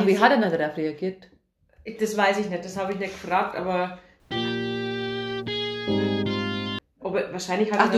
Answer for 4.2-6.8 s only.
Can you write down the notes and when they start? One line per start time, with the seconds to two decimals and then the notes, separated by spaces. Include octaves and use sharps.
4.31 A#2 F3 A#3 G4
5.48 G#4
5.87 G#2 G3 C4 D#4
6.26 F4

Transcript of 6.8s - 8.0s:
ob er, wahrscheinlich hat Ach, er.